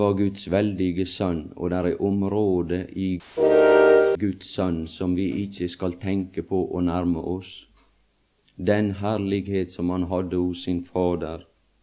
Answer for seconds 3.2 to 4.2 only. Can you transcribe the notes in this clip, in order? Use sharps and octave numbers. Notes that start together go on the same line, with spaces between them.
D2 D#4 G4 A#4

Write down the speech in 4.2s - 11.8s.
Guds sønn som vi ikke skal tenke på å nærme oss. Den herlighet som han hadde hos sin Fader